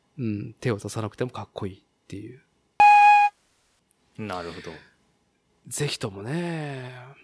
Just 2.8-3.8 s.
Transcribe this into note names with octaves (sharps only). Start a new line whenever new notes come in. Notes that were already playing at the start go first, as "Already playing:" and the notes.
Already playing: G#5